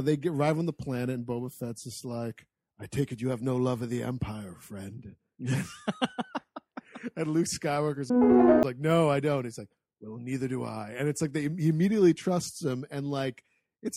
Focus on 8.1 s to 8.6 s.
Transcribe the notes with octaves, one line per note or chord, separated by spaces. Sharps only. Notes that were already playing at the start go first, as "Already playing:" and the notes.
Already playing: B3
G#4
F#4
F4
D#4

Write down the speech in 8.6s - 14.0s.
like, No, I don't. He's like, Well, neither do I. And it's like they he immediately trusts him, and like it's